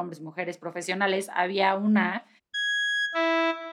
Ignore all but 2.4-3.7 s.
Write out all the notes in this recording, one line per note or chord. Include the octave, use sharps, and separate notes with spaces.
G#6
E4